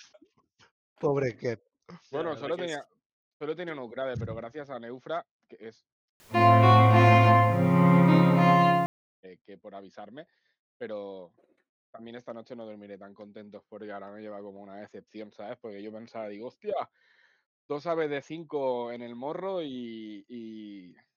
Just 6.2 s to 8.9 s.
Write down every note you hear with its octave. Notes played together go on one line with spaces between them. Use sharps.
A2 A3 C4 F4
F#4
F4
C#3 F3 C4
D#4
F4